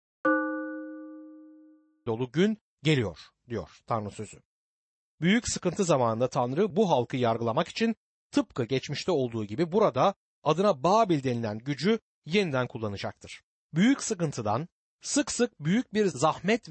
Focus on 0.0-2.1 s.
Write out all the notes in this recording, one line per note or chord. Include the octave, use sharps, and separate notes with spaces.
D#4 C5 D6 F#6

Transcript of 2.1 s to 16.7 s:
dolu gün geliyor diyor Tanrı sözü. Büyük sıkıntı zamanında Tanrı bu halkı yargılamak için tıpkı geçmişte olduğu gibi burada adına Babil denilen gücü yeniden kullanacaktır. Büyük sıkıntıdan sık sık büyük bir zahmet